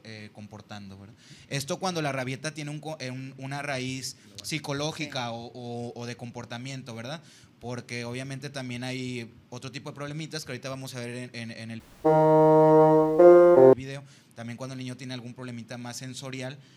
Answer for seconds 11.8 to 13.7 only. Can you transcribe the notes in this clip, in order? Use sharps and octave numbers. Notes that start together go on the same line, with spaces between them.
D#3
F3
C3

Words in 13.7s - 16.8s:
video. También cuando el niño tiene algún problemita más sensorial,